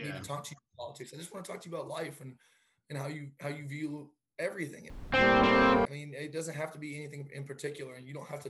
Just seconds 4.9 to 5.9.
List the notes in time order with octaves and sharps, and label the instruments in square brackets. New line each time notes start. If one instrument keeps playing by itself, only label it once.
[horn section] A2 G3 A#3 [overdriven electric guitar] C4
[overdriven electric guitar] C4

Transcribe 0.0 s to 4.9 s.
need to talk to you about politics. I just want to talk to you about life and and how you how you view everything.